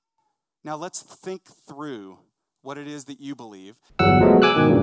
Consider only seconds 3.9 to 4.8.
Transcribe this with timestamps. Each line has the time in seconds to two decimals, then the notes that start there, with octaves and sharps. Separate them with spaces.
3.99 G1 E2 F#3 F#5 E6
4.20 F3 F#3 G#3 A3 B3
4.42 G#5 D6 E6 F#6
4.56 G#2 B2 D#3
4.69 G2 A#2 C#3